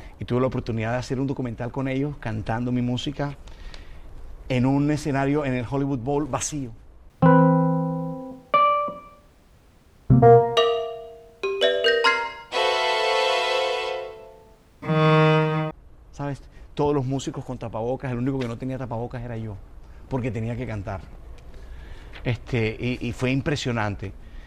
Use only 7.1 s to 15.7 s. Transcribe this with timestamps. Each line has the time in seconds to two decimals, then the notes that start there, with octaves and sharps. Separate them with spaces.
7.22 E3 C4 B4
8.54 D5
10.10 C3 A3 A#3
10.22 B2 A#3
10.57 A#4 E5 F5 D6 F7
11.43 G4
11.61 B4 D5 E5
11.84 A#4 G6 A#6
12.04 A#5 C6 F6 G#6 C7
12.51 F#4 A4 B4 C5 E5 F5
14.86 D#3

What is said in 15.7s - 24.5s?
¿Sabes? Todos los músicos con tapabocas, el único que no tenía tapabocas era yo, porque tenía que cantar. Este, y, fue impresionante.